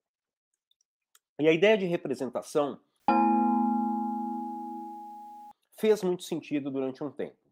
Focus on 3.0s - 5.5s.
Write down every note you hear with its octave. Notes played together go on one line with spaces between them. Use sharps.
A3 B3 E4 G#5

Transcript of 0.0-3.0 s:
E a ideia de representação